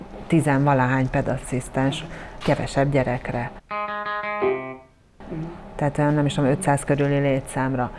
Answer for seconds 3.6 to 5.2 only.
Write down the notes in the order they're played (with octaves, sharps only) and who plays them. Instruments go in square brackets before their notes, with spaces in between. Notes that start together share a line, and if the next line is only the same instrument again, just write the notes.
[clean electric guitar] G#3
G#3
G#3
G#3
[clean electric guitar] C3 [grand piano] F4 G4